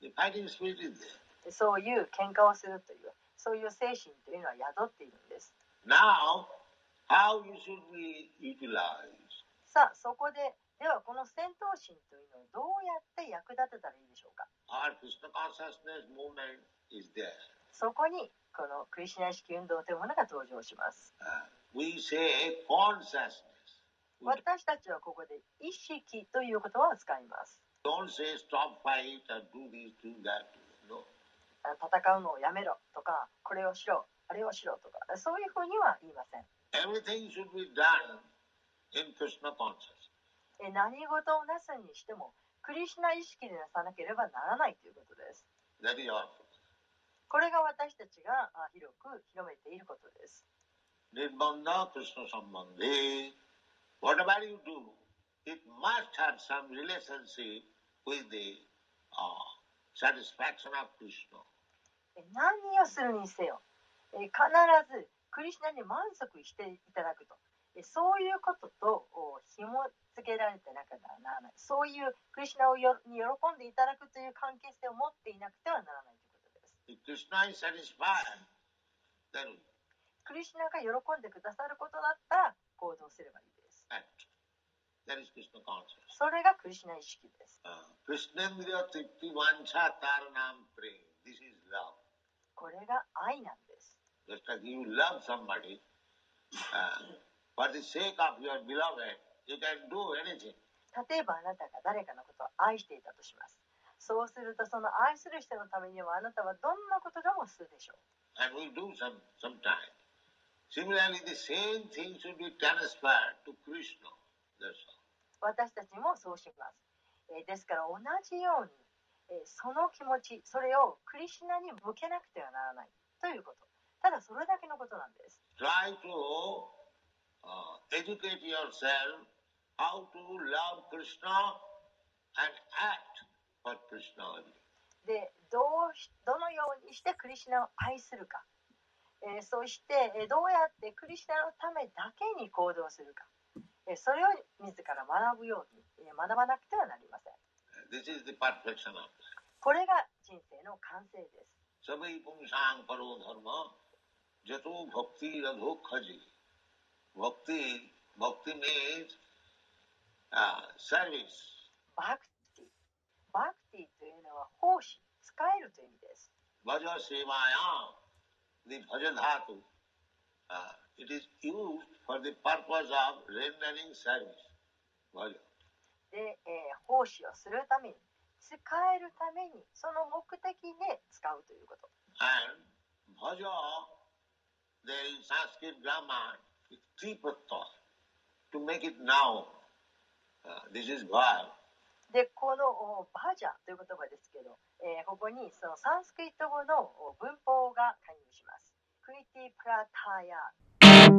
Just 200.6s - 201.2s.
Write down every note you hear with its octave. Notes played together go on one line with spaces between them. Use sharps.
D#3 G3 A3 D#4